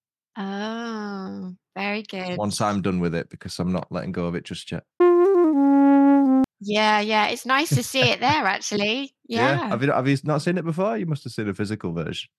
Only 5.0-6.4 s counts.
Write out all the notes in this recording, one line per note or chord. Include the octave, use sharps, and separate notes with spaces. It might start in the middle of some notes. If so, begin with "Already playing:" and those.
Already playing: F4
G4
F4
D#4
C#4
C4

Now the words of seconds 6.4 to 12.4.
Yeah, yeah. It's nice to see it there, actually. Yeah. Have you have you not seen it before? You must have seen a physical version.